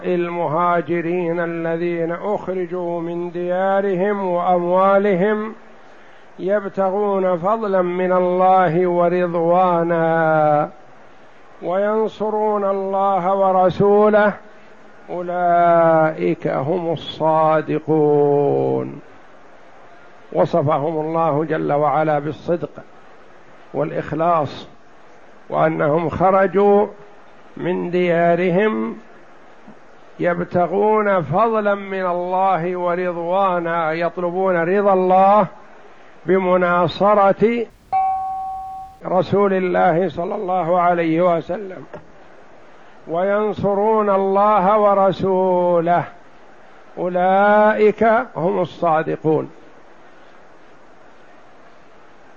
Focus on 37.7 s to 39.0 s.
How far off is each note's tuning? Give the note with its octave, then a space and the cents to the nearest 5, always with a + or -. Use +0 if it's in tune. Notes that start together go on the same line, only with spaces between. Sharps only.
G5 -45 C#6 +0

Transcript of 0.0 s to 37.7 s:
المهاجرين الذين أخرجوا من ديارهم وأموالهم يبتغون فضلا من الله ورضوانا وينصرون الله ورسوله. أولئك هم الصادقون. وصفهم الله جل وعلا بالصدق والإخلاص وأنهم خرجوا من ديارهم يبتغون فضلا من الله ورضوانا يطلبون رضا الله بمناصرة